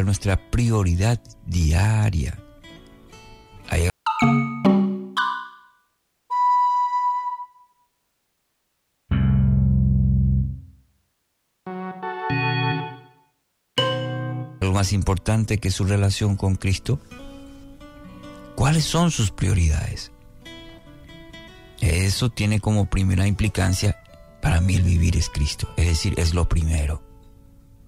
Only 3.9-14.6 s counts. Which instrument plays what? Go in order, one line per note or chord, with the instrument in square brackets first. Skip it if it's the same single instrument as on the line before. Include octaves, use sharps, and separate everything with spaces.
[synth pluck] A5 D#6 E6
C#3 A#3 D#6 C#7
G3 C4 F#4
B5 C6 D6 F#6
[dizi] B5
[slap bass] C2 F2 A2
[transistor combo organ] F#3
F#4 A4
[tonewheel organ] B2 D#3 C#4
[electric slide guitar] B2 D#3 F#4 [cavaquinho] C5 [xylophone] F#7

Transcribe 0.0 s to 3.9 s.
nuestra prioridad diaria. ¿Hay